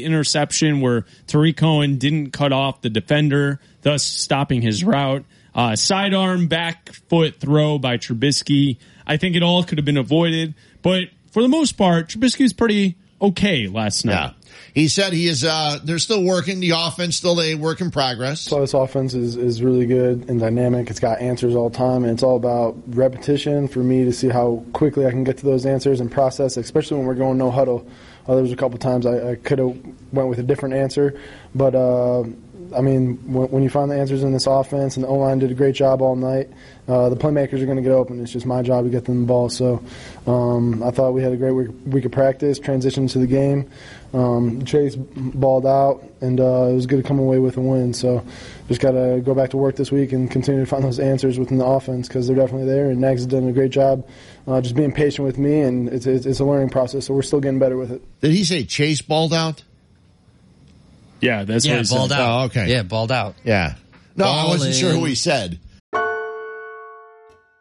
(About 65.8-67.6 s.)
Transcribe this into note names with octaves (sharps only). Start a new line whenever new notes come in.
A4 F5 C#6 F#6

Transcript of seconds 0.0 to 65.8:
interception where Tarik Cohen didn't cut off the defender, thus stopping his route. Uh, sidearm back foot throw by Trubisky. I think it all could have been avoided, but for the most part, Trubisky was pretty okay last night. Yeah. He said he is, uh, they're still working. The offense still a work in progress. So this offense is, is really good and dynamic. It's got answers all the time, and it's all about repetition for me to see how quickly I can get to those answers and process, especially when we're going no huddle. Uh, there was a couple times I, I could have went with a different answer, but uh, I mean, when, when you find the answers in this offense, and the O line did a great job all night, uh, the playmakers are going to get open. It's just my job to get them the ball. So um, I thought we had a great week, week of practice, transition to the game. Um, Chase balled out, and uh, it was good to come away with a win. So just got to go back to work this week and continue to find those answers within the offense because they're definitely there. And Nags has done a great job uh, just being patient with me, and it's, it's, it's a learning process. So we're still getting better with it. Did he say Chase balled out? Yeah, that's yeah, what he said. balled out. Oh, okay. Yeah, balled out. Yeah. No, I wasn't sure who he said.